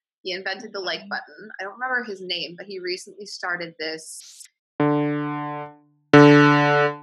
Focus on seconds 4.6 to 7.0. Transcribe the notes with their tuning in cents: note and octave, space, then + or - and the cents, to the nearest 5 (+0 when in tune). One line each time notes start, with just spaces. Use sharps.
D3 +5
D3 -10